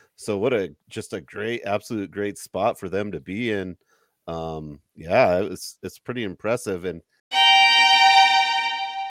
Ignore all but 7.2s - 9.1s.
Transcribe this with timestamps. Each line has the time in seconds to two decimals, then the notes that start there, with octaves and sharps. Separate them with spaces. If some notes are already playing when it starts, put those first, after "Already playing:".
7.32 G5 A#5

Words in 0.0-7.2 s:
So what a just a great, absolute great spot for them to be in. Um, yeah, it's it's pretty impressive, and